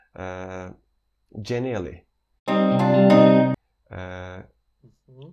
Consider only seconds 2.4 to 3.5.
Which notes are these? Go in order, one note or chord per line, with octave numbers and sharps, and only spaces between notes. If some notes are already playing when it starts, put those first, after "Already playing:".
G3 C4 D#4
C3
D4 F4
G3
C4 D#4
C3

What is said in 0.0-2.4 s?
uh, Genially,